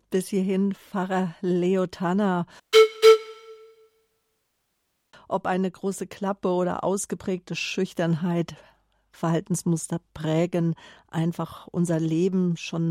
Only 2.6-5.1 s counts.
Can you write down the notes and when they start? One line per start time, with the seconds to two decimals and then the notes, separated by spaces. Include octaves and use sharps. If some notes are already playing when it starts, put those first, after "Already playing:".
2.73 A4
3.03 A4